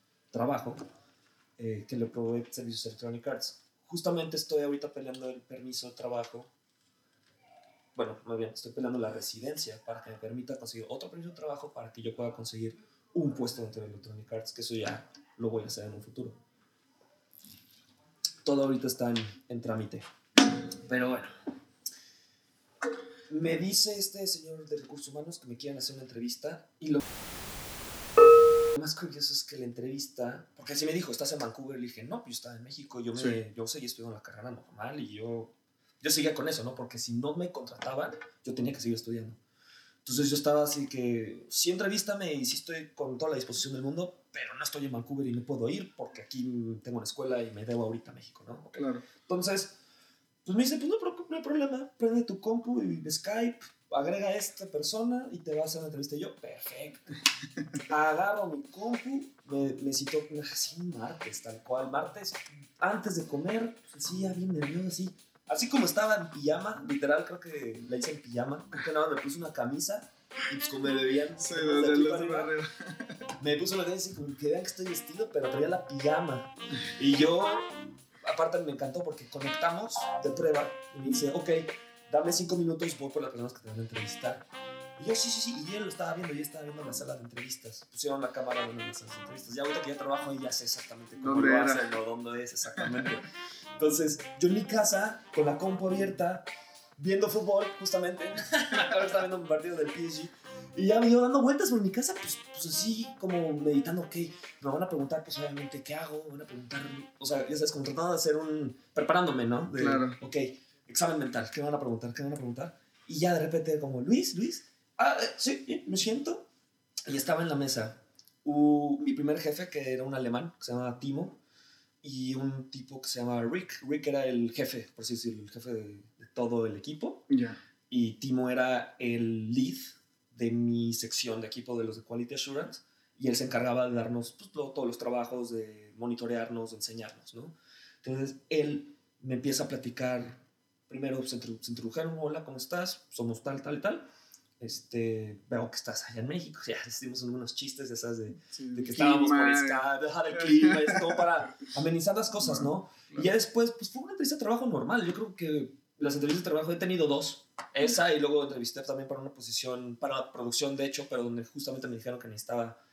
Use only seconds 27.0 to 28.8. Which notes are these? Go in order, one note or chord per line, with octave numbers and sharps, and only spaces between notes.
A#4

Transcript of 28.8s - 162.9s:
más curioso es que la entrevista, porque así me dijo, ¿estás en Vancouver? Le dije, no, pues yo estaba en México, yo, me, yo seguía estudiando la carrera normal y yo, yo seguía con eso, ¿no? Porque si no me contrataban, yo tenía que seguir estudiando. Entonces yo estaba así que, sí entrevístame y sí estoy con toda la disposición del mundo, pero no estoy en Vancouver y no puedo ir porque aquí tengo una escuela y me debo ahorita a México, ¿no? Claro. Entonces, pues me dice, pues no, no hay problema, prende tu compu y Skype, agrega a esta persona y te va a hacer una entrevista. Y yo, perfecto. Agarro mi compu, me, me citó así martes, tal cual. Martes, antes de comer, así, ya bien nervioso, así. Así como estaba en pijama, literal, creo que la hice en pijama. Que nada, me puse una camisa y pues como me veían. Sí, de me puse una camisa y como que vean que estoy vestido, pero traía la pijama. Y yo, aparte me encantó porque conectamos de prueba y me dice, ok dame cinco minutos, voy por las personas que te van a entrevistar. Y yo, sí, sí, sí, y él lo estaba viendo, yo estaba viendo la sala de entrevistas. Pusieron la cámara en las entrevistas. Ya ahorita que ya trabajo ahí, ya sé exactamente cómo lo hacen o dónde es exactamente. Entonces, yo en mi casa, con la compu abierta, viendo fútbol, justamente. Ahora estaba viendo un partido del PSG. Y ya me iba dando vueltas por mi casa, pues, pues así, como meditando, ok, me van a preguntar, pues obviamente, ¿qué hago? Me van a preguntar, o sea, ya sabes, como tratando de hacer un. preparándome, ¿no? claro. Ok examen mental, ¿qué van a preguntar? ¿Qué van a preguntar? Y ya de repente como, Luis, Luis, ah, eh, sí, me siento. Y estaba en la mesa mi primer jefe, que era un alemán, que se llamaba Timo, y un tipo que se llamaba Rick. Rick era el jefe, por así decirlo, el jefe de, todo el equipo. Ya. Y Timo era el lead de mi sección de equipo de los de Quality Assurance. Y él se encargaba de darnos pues, todos los trabajos, de monitorearnos, de enseñarnos, ¿no? Entonces él me empieza a platicar primero se, introdujeron, hola, ¿cómo estás? Somos tal, tal, tal. este, veo que estás allá en México, ya hicimos algunos chistes, esas de, de que estábamos por Skype, deja de clima, es como para amenizar las cosas, ¿no? Y ya después, pues fue una entrevista de trabajo normal, yo creo que las entrevistas de trabajo he tenido dos, esa y luego entrevisté también para una posición, para producción de hecho, pero donde justamente me dijeron que necesitaba